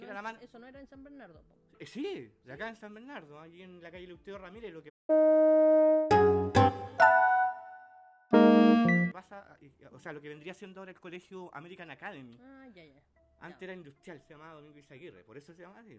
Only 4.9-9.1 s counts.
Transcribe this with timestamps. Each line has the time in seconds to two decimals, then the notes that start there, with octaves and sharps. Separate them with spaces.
5.10 D#4
6.11 F#2 G#4
6.55 G2 C4
7.00 E5 F#5 A5 B5 F#6
8.33 G#3 A#3 D#4 A#4
8.85 F3 B6